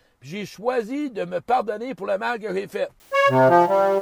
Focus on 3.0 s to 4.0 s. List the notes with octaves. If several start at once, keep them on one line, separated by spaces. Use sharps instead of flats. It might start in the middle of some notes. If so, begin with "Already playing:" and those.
C#5
C3
F3
G3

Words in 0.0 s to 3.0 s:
Puis j'ai choisi de me pardonner pour le mal que j'ai fait.